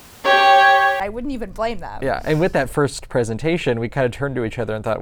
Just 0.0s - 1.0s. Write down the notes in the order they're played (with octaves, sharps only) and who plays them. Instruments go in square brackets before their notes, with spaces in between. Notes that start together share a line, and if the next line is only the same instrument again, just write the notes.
[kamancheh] G4 C#5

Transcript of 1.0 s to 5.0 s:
I wouldn't even blame them. Yeah, and with that first presentation, we kind of turned to each other and thought,